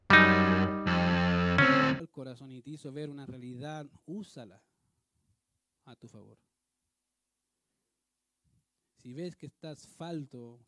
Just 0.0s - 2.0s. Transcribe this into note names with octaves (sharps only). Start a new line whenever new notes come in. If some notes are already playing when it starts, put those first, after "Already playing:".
F#2 G3 D#4
F2
D2 C4 C#4